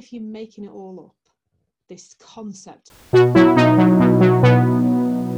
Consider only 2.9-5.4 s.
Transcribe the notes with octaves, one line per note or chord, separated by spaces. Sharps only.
B2 F#4
F#3 E4
B2 D#4
F#3
B2
F#3
B2 B3